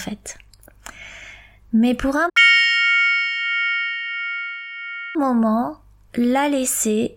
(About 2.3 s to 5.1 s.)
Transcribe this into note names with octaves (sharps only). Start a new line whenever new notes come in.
F6 A#6 C#7 F7 G7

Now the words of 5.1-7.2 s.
moment, la laisser